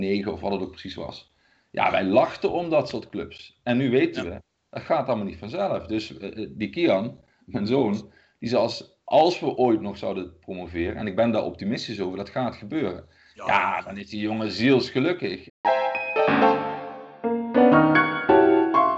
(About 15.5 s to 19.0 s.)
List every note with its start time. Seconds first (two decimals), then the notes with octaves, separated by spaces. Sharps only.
15.65 C5 E5 G5 G#5 A#5
15.95 D#7
16.16 A4 D5 D#5 G5
16.27 G1 D2 C#4 C#5
16.41 A4 C5 F5 G5 A5 C#6
17.24 A#3
17.54 B3 C#4 D4 B4 D5 F#5
17.71 D#3 D#4 D#5 C#6 F6
17.95 C#6 F#6 G#6 C#7
18.29 E4 F#4 G4 C#5 A5
18.74 E5 F5 C6 C#6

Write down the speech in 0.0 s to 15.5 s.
10-9 of wat het ook precies was. Ja, wij lachten om dat soort clubs. En nu weten we, dat gaat allemaal niet vanzelf. Dus uh, die Kian, mijn zoon, die zelfs als we ooit nog zouden promoveren, en ik ben daar optimistisch over, dat gaat gebeuren ja, dan is die jongen zielsgelukkig.